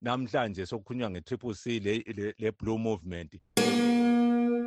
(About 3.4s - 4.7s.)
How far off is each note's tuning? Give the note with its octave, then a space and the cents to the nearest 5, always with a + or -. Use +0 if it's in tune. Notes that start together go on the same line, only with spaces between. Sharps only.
A#3 +40